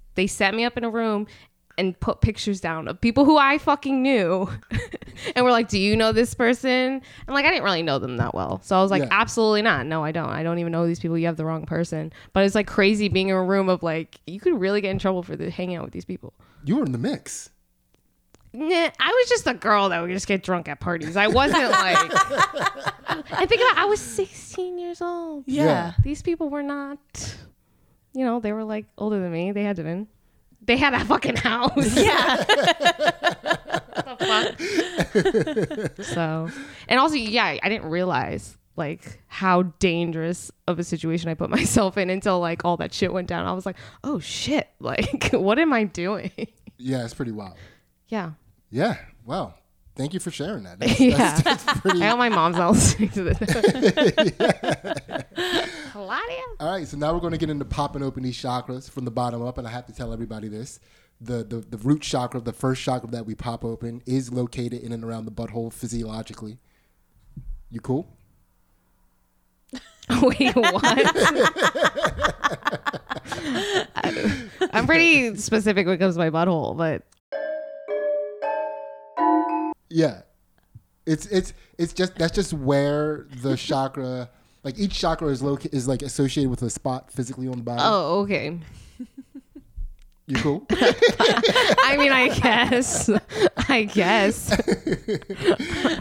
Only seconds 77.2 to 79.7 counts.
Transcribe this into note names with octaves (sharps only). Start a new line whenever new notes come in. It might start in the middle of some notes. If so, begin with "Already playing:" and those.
C#5 D#5
G#4 D5
C#5 D#5 A5
D#4 F4 C5 F5 B5
A5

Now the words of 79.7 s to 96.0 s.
Yeah. It's it's it's just that's just where the chakra Like each chakra is loca- is like associated with a spot physically on the body. Oh, okay. You cool? I mean, I guess. I guess.